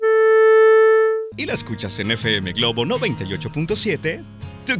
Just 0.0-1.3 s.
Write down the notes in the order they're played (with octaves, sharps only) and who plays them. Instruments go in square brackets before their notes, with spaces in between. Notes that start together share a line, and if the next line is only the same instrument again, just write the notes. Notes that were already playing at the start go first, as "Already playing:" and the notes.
[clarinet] A4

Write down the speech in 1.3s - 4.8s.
y la escuchas en FM Globo 98.7, tu